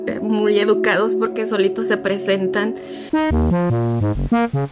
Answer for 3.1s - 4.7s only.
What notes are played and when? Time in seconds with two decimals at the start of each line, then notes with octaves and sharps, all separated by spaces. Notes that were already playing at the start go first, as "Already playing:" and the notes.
3.13 D#4
3.31 D#2
3.51 F3
3.70 A#2
4.01 G#2
4.15 F#1
4.32 A#3
4.53 C#3